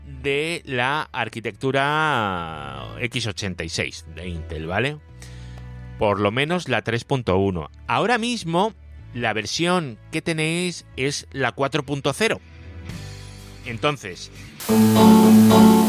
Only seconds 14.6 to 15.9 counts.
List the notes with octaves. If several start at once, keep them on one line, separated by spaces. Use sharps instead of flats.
A2
F#3 A3 C#4 F4
A2
F#3 A3 C#4 F4